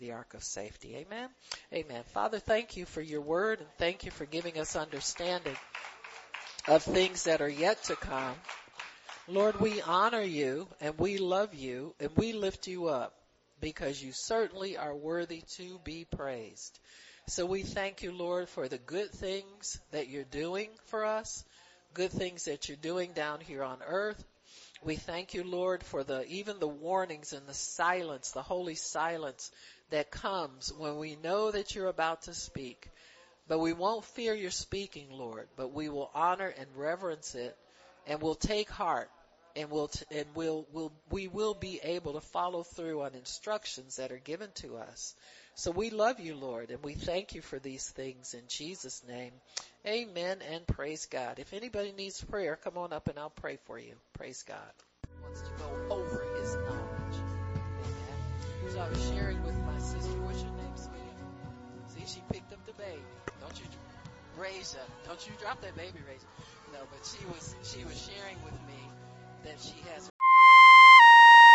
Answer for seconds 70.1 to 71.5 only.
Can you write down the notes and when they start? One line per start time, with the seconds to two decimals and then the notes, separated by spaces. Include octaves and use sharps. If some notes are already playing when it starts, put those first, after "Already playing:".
70.23 C6
71.00 A#5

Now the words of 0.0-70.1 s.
the ark of safety. Amen. Amen. Father, thank you for your word and thank you for giving us understanding of things that are yet to come. Lord, we honor you and we love you and we lift you up because you certainly are worthy to be praised. So we thank you, Lord, for the good things that you're doing for us, good things that you're doing down here on earth. We thank you, Lord, for the, even the warnings and the silence, the holy silence that comes when we know that you're about to speak. But we won't fear your speaking, Lord, but we will honor and reverence it and we'll take heart and we'll t- and we'll will we will be able to follow through on instructions that are given to us. So we love you, Lord, and we thank you for these things in Jesus' name. Amen and praise God. If anybody needs prayer, come on up and I'll pray for you. Praise God. Wants to go over his knowledge. Amen. So I was sharing with my sister, what's your name, sweetie? See, she picked the baby. Don't you raise her. Don't you drop that baby, raise No, but she was, she was sharing with me that she has